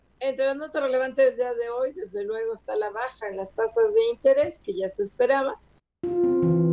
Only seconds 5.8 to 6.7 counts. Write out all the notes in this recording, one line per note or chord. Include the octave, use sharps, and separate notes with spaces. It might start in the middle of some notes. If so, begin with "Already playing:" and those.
F4
C4
E3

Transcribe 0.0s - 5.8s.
Entre las notas relevantes del día de hoy, desde luego, está la baja en las tasas de interés, que ya se esperaba,